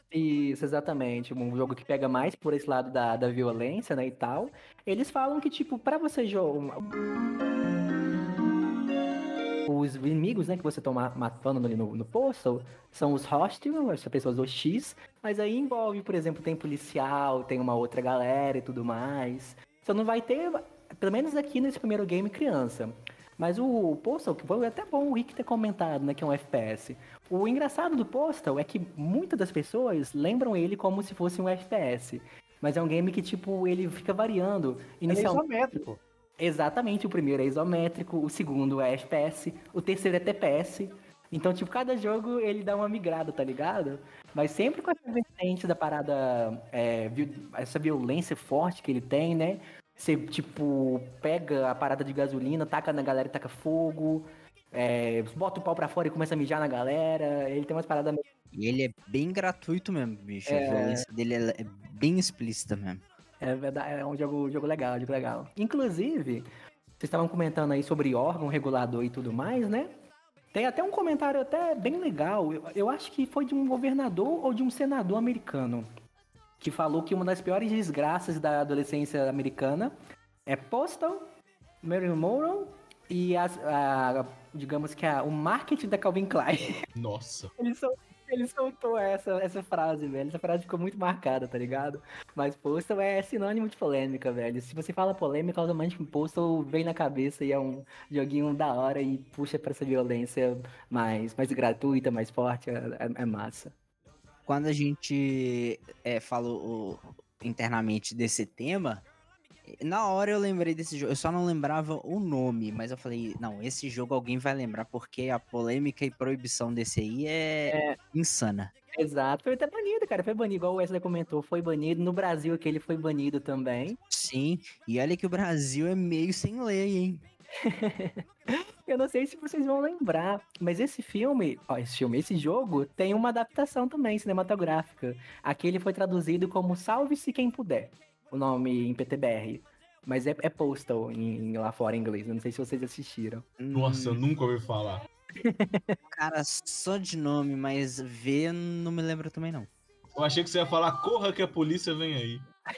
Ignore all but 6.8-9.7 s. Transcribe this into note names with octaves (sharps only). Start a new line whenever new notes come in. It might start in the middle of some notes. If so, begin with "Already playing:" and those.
Already playing: G#3
C#4 F4 G#4
A#3
C#4 F4 C5 D#5
F3
C4 D#4 F#4
F#3
A#3 D#4
C#4
F#4 C#5 F5
D#4
A#4 F5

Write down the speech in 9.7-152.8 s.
Os inimigos, né, que você tá ma- matando ali no, no Postal são os hostile, as pessoas OX, mas aí envolve, por exemplo, tem policial, tem uma outra galera e tudo mais. Você não vai ter, pelo menos aqui nesse primeiro game, criança. Mas o Postal, que foi até bom o Rick ter comentado, né, que é um FPS. O engraçado do Postal é que muitas das pessoas lembram ele como se fosse um FPS. Mas é um game que, tipo, ele fica variando. É Inicial... isométrico. Exatamente, o primeiro é isométrico, o segundo é FPS, o terceiro é TPS. Então, tipo, cada jogo ele dá uma migrada, tá ligado? Mas sempre com essa vertente da parada, é, essa violência forte que ele tem, né? Você, tipo, pega a parada de gasolina, taca na galera e taca fogo, é, bota o pau pra fora e começa a mijar na galera. Ele tem umas paradas meio E ele é bem gratuito mesmo, bicho. É. A violência dele é, bem explícita mesmo. É verdade, é um jogo, jogo legal, jogo legal. Inclusive, vocês estavam comentando aí sobre órgão regulador e tudo mais, né? Tem até um comentário até bem legal. Eu, eu acho que foi de um governador ou de um senador americano que falou que uma das piores desgraças da adolescência americana é Postal, Marilyn Monroe e as, a- digamos que a- o marketing da Calvin Klein. Nossa. Ele, sol- ele soltou essa, essa frase, velho. Essa frase ficou muito marcada, tá ligado? Mas Postal é sinônimo de polêmica, velho. Se você fala polêmica, automaticamente Postal vem na cabeça e é um joguinho da hora e puxa pra essa violência mais, mais gratuita, mais forte. É, é- é massa. Quando a gente é, falou internamente desse tema, na hora eu lembrei desse jogo. Eu só não lembrava o nome, mas eu falei, não, esse jogo alguém vai lembrar, porque a polêmica e proibição desse aí é, insana. Exato, foi até banido, cara. Foi banido, igual o Wesley comentou, foi banido. No Brasil que ele foi banido também. Sim, e olha que o Brasil é meio sem lei, hein? Eu não sei se vocês vão lembrar, mas esse filme, ó, esse filme, esse jogo tem uma adaptação também cinematográfica. Aqui ele foi traduzido como Salve-se Quem Puder, o nome em PTBR. Mas é, é Postal em, lá fora em inglês, eu não sei se vocês assistiram. Nossa, eu nunca ouvi falar. Cara, só de nome, mas ver não me lembro também não. Eu achei que você ia falar, corra que a polícia vem aí.